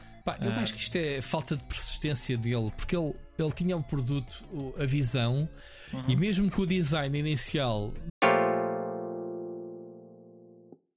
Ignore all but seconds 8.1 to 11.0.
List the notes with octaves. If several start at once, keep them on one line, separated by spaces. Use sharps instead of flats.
A#2 F3 A3 F4 G4 C#5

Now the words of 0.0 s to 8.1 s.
Pá, eu Ah. acho que isto é falta de persistência dele, porque ele, ele tinha o produto, a visão, e mesmo que o design inicial